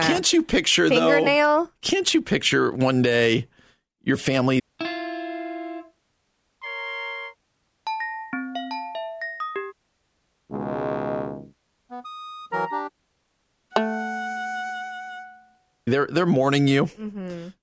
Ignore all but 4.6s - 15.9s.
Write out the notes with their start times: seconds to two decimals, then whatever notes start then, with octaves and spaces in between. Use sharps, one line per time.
4.81 E4 F4
6.64 A#4 C#5 A#5 C6
7.87 A5
8.00 A#6
8.33 C4
8.55 F5
8.71 A5
8.95 E5
9.22 A#6
9.40 D#6
9.56 G4
10.52 C#2 B2 D#3 G#3
11.91 B3
12.05 D#6
12.52 E3 F#3 A#4 A#5
12.72 D4 G4
13.76 A3 F#5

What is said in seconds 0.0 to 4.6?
Can't you picture though? fingernail Can't you picture one day your family?